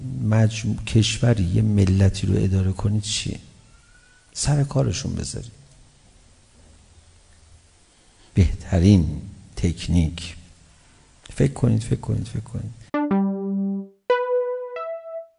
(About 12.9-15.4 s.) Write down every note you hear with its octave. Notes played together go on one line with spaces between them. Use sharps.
D4
G3
B4
E5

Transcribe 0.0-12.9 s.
مجموع کشوری یه ملتی رو اداره کنید چیه؟ سر کارشون بذارید. بهترین تکنیک. فکر کنید فکر کنید فکر کنید.